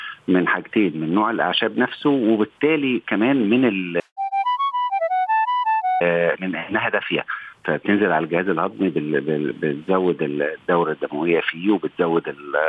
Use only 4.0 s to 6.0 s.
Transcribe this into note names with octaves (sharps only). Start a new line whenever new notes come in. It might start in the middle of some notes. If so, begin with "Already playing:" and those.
G5
G5
B5
C#6
B5
G5
E5
F#5
A5
B5
A5
F#5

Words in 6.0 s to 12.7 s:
من إنها دافية فبتنزل على الجهاز الهضمي بتزود الدورة الدموية فيه وبتزود